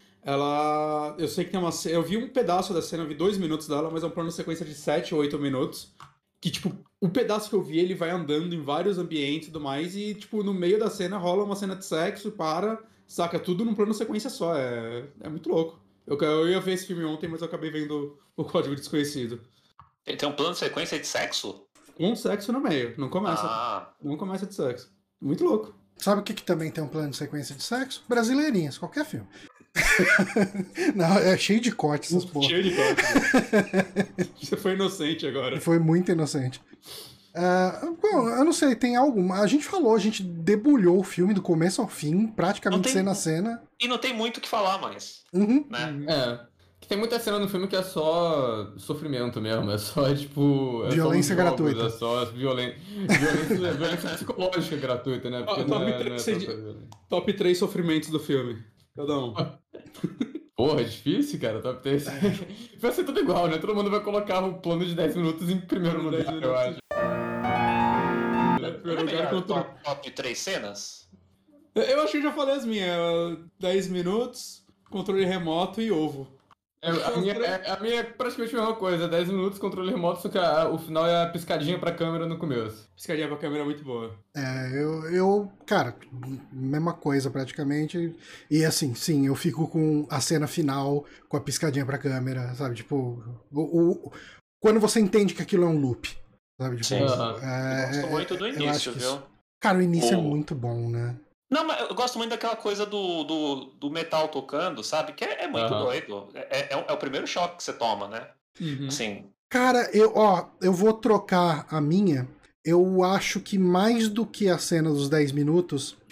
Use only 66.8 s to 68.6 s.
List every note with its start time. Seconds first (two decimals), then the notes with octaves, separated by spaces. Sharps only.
66.91 D5
66.97 A#2 F3 A#3 D#5
67.43 A#2 F3 A#3 F#5
67.55 G#5
67.68 A5
67.80 A#5
67.91 C3 F3 A#3
68.33 A5
68.38 C3 F3 A#3 A#5